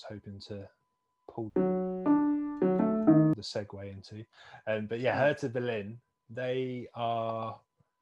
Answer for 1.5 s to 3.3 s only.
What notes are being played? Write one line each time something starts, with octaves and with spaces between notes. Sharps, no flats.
F#3
D4
F#3
A3
D#3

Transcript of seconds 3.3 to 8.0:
the segue into. Um, but yeah, Hertha Berlin, they are